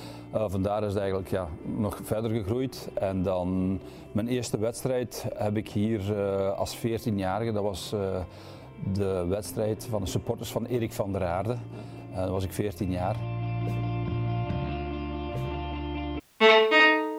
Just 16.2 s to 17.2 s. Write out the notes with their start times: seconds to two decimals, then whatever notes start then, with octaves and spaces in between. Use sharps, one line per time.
16.41 A3
16.72 D#4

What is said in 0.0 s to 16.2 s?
Uh, vandaar is het eigenlijk ja, nog verder gegroeid. En dan mijn eerste wedstrijd heb ik hier als 14-jarige. Dat was de wedstrijd van de supporters van Erik van der Aarde. dan was ik 14 jaar.